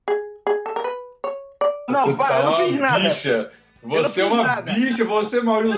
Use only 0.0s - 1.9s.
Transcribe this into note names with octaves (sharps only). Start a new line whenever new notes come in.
G#4
G#4
A4
A#4
B4
C#5
D5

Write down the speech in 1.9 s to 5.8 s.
não, você para, tá eu não fiz nada. Bicha. Você é uma nada. bicha, você, Maurício,